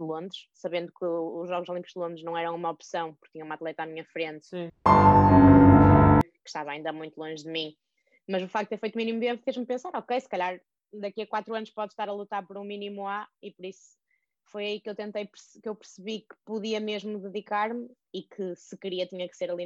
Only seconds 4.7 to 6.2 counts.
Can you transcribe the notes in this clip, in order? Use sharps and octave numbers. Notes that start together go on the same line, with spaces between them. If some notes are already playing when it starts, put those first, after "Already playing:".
G1 A5 C6
G1
F#2
G1
D2
D2